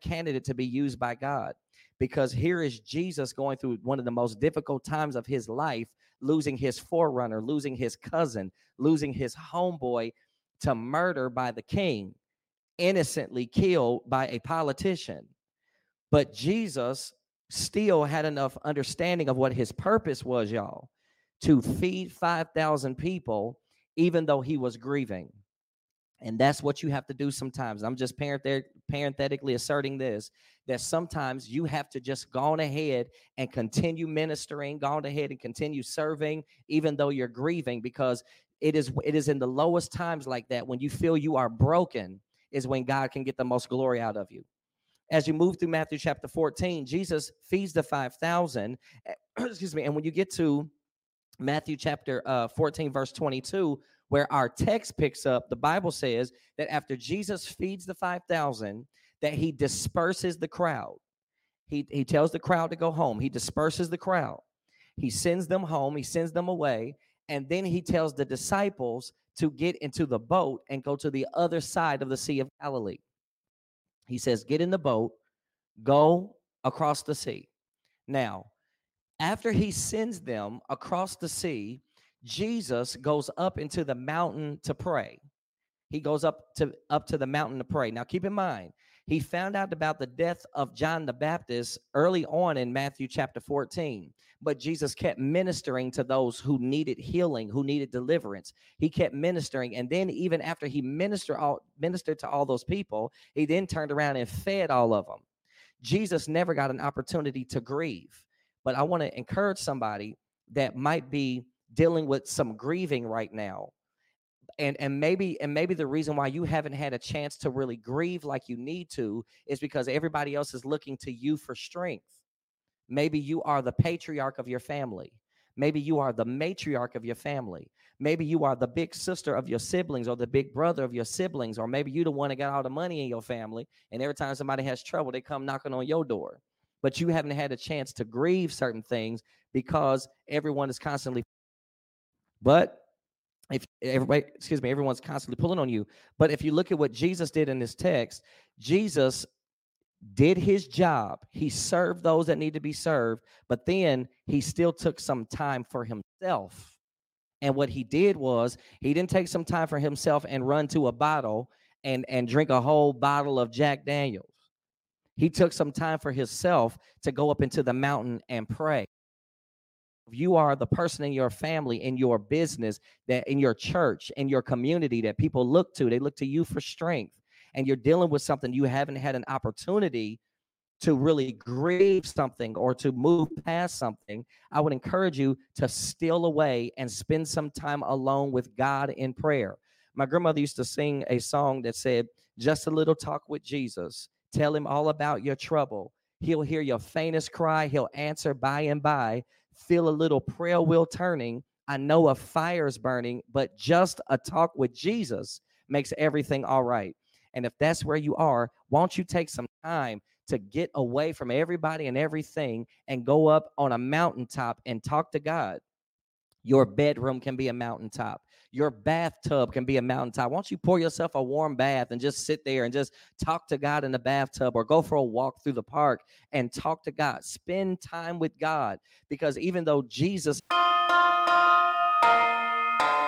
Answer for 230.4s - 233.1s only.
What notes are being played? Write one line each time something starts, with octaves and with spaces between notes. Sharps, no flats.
F4 D#6 A6 D#7 G7
F4
F4 D#6 A#6 D#7
A#3 F6 A6 C7 D#7 G7
D3 F6 A6 D#7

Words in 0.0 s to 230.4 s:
candidate to be used by God because here is Jesus going through one of the most difficult times of his life, losing his forerunner, losing his cousin, losing his homeboy to murder by the king, innocently killed by a politician. But Jesus still had enough understanding of what his purpose was, y'all, to feed 5,000 people, even though he was grieving. And that's what you have to do sometimes. I'm just parenthetically asserting this that sometimes you have to just go on ahead and continue ministering, go on ahead and continue serving, even though you're grieving, because it is it is in the lowest times like that when you feel you are broken, is when God can get the most glory out of you. As you move through Matthew chapter 14, Jesus feeds the 5,000. Excuse me. And when you get to Matthew chapter uh, 14, verse 22, where our text picks up, the Bible says that after Jesus feeds the 5,000, that he disperses the crowd. He, he tells the crowd to go home. He disperses the crowd. He sends them home. He sends them away. And then he tells the disciples to get into the boat and go to the other side of the Sea of Galilee. He says, Get in the boat, go across the sea. Now, after he sends them across the sea, Jesus goes up into the mountain to pray. he goes up to up to the mountain to pray. Now keep in mind, he found out about the death of John the Baptist early on in Matthew chapter 14. But Jesus kept ministering to those who needed healing, who needed deliverance. He kept ministering. And then, even after he ministered, all, ministered to all those people, he then turned around and fed all of them. Jesus never got an opportunity to grieve. But I want to encourage somebody that might be dealing with some grieving right now. And and maybe and maybe the reason why you haven't had a chance to really grieve like you need to is because everybody else is looking to you for strength. Maybe you are the patriarch of your family. Maybe you are the matriarch of your family. Maybe you are the big sister of your siblings or the big brother of your siblings or maybe you the one that got all the money in your family and every time somebody has trouble they come knocking on your door. But you haven't had a chance to grieve certain things because everyone is constantly but if everybody excuse me everyone's constantly pulling on you. But if you look at what jesus did in this text jesus did his job. He served those that need to be served but then he still took some time for himself. And what he did was he didn't take some time for himself and run to a bottle and and drink a whole bottle of jack daniels. He took some time for himself to go up into the mountain and pray you are the person in your family in your business that in your church in your community that people look to they look to you for strength and you're dealing with something you haven't had an opportunity to really grieve something or to move past something i would encourage you to steal away and spend some time alone with god in prayer. My grandmother used to sing a song that said just a little talk with jesus. Tell him all about your trouble. He'll hear your faintest cry. He'll answer by and by feel a little prayer wheel turning. I know a fire is burning, but just a talk with Jesus makes everything all right. And if that's where you are, won't you take some time to get away from everybody and everything and go up on a mountaintop and talk to God? Your bedroom can be a mountaintop. Your bathtub can be a mountaintop. Why don't you pour yourself a warm bath and just sit there and just talk to God in the bathtub or go for a walk through the park and talk to God? Spend time with God because even though Jesus